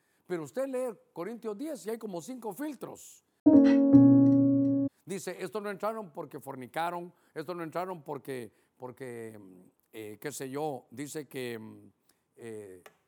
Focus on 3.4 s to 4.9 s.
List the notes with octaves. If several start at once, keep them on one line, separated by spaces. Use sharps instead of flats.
D#4
A#3 C#4
B2 C#4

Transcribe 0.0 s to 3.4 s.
Pero usted lee Corintios 10 y hay como cinco filtros.